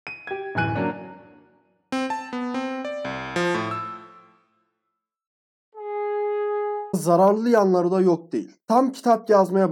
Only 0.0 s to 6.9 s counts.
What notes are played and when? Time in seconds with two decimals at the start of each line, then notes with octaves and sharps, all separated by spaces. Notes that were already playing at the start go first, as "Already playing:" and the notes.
0.07 D#7
0.27 G4 G#6
0.55 D1 F#2 E3 G#5 F#6 D#7
0.75 F#3 A#3 C#4 D4
1.92 C4
2.10 A5
2.33 B3
2.54 C4
2.85 D5
3.05 C2
3.36 F3
3.54 A2
3.71 E6
5.76 G#4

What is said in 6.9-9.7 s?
zararlı yanları da yok değil. Tam kitap yazmaya